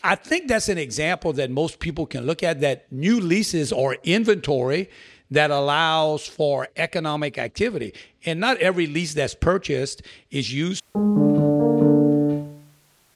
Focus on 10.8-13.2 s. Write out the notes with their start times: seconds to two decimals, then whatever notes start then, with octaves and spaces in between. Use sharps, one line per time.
10.95 G#3
11.16 D3
11.38 D3
11.59 A#3
11.81 D3